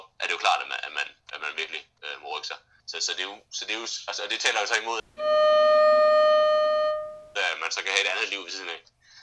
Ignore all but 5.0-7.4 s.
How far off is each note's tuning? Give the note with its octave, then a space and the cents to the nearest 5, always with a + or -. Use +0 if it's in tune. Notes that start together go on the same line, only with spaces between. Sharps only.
D#5 -30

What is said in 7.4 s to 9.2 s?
at man så kan have et andet liv ved siden af.